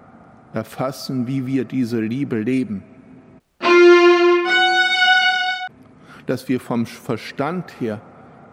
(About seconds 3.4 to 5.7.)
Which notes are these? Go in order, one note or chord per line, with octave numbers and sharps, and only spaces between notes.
F4
F#5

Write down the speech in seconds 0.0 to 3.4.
erfassen, wie wir diese Liebe leben,